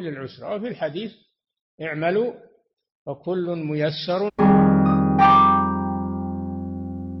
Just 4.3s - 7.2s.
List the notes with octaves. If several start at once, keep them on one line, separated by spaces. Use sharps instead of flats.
F2 D#3 G3 G#4
D#6
G5 A#5 B5 D6